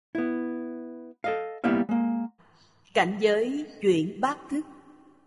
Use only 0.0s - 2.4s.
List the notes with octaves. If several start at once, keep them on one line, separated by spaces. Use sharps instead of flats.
B3 E4
A4 D#5 F5
G3 A#3 B3 E4 E5 F5
G#3 A#3